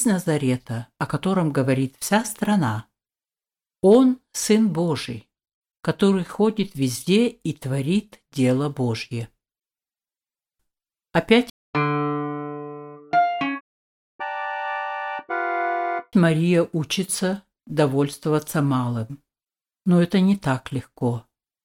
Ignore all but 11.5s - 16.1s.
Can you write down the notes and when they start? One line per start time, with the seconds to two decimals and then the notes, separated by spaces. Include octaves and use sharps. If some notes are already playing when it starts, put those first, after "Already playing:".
11.75 D3
13.13 F5
13.41 C#4
14.20 D5 G5 A5 A#5 D6 F#6
15.30 F4 G4 B4 F5 F#5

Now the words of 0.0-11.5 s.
Назарета, о котором говорит вся страна. Он– Сын Божий, который ходит везде и творит дело Божье. Опять